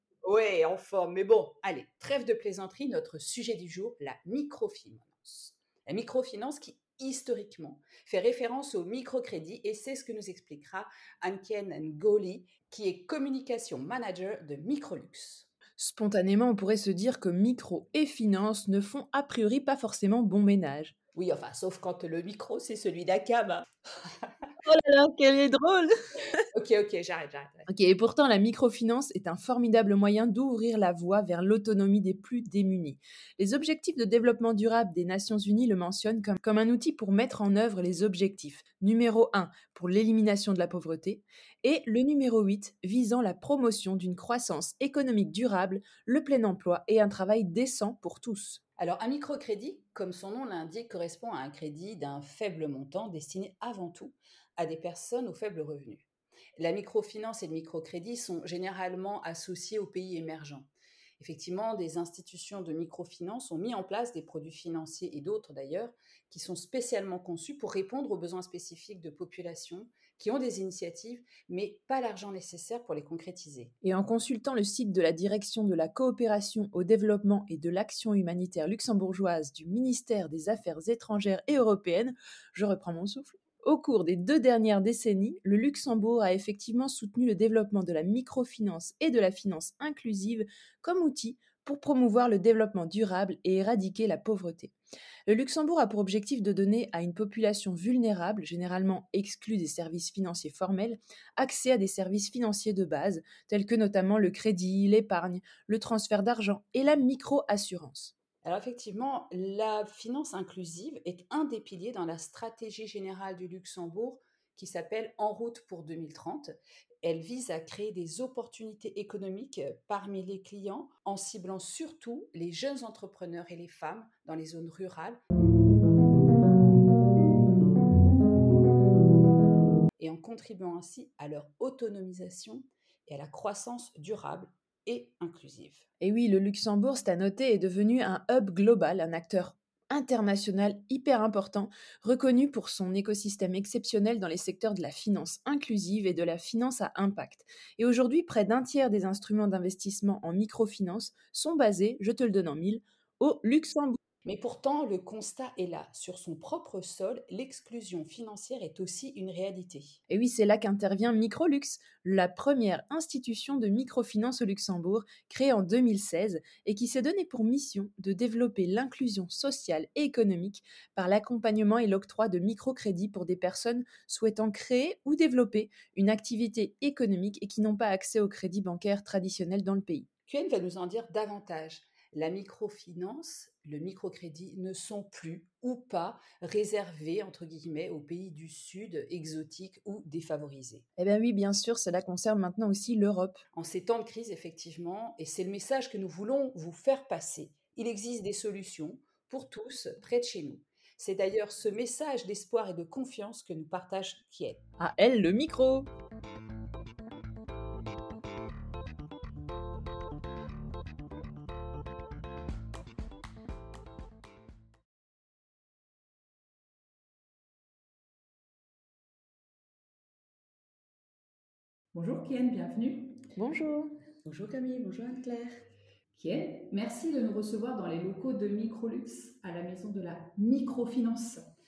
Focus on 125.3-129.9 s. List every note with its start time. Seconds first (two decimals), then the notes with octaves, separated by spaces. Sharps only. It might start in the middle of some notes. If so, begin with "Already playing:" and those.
Already playing: D2 F3 A3
125.39 A2
125.54 A2
125.68 G#3
125.83 E3
125.98 B3
126.13 C3
126.28 A#3
126.43 F#3
126.57 B2
126.72 B2
126.87 A#3
127.01 G3
127.17 D#4
127.31 A#2
127.47 F#3
127.61 D3
127.76 B3
127.90 F2
128.06 C4
128.20 G#3
128.36 B2
128.50 B2
128.64 B3
128.80 G3
128.94 E3
129.09 E3
129.24 B3
129.39 G#3
129.54 D#3
129.68 D#3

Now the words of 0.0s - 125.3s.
Ouais, en forme. Mais bon, allez, trêve de plaisanterie, notre sujet du jour, la microfinance. La microfinance qui, historiquement, fait référence au microcrédit et c'est ce que nous expliquera Anken Ngoli, qui est communication manager de Microlux. Spontanément, on pourrait se dire que micro et finance ne font a priori pas forcément bon ménage. Oui, enfin, sauf quand le micro, c'est celui d'Akam. Oh là là, qu'elle est drôle ok, ok, j'arrête, j'arrête. Ok, et pourtant la microfinance est un formidable moyen d'ouvrir la voie vers l'autonomie des plus démunis. Les objectifs de développement durable des Nations Unies le mentionnent comme, comme un outil pour mettre en œuvre les objectifs. Numéro 1, pour l'élimination de la pauvreté, et le numéro 8, visant la promotion d'une croissance économique durable, le plein emploi et un travail décent pour tous. Alors, un microcrédit, comme son nom l'indique, correspond à un crédit d'un faible montant destiné avant tout à des personnes aux faibles revenus. La microfinance et le microcrédit sont généralement associés aux pays émergents. Effectivement, des institutions de microfinance ont mis en place des produits financiers et d'autres d'ailleurs qui sont spécialement conçus pour répondre aux besoins spécifiques de populations qui ont des initiatives mais pas l'argent nécessaire pour les concrétiser. Et en consultant le site de la Direction de la coopération au développement et de l'action humanitaire luxembourgeoise du ministère des Affaires étrangères et européennes, je reprends mon souffle, au cours des deux dernières décennies, le Luxembourg a effectivement soutenu le développement de la microfinance et de la finance inclusive comme outil pour promouvoir le développement durable et éradiquer la pauvreté. Le Luxembourg a pour objectif de donner à une population vulnérable, généralement exclue des services financiers formels, accès à des services financiers de base, tels que notamment le crédit, l'épargne, le transfert d'argent et la micro-assurance. Alors effectivement, la finance inclusive est un des piliers dans la stratégie générale du Luxembourg qui s'appelle En route pour 2030. Elle vise à créer des opportunités économiques parmi les clients en ciblant surtout les jeunes entrepreneurs et les femmes dans les zones rurales